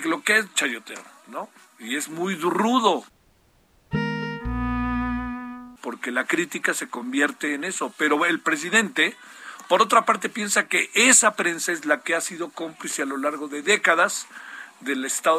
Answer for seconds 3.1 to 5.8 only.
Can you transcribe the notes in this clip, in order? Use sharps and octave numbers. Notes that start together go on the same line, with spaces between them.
D#3 G#3 B3 A#4
A#1 B3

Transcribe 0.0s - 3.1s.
lo que es chayotero, ¿no? Y es muy rudo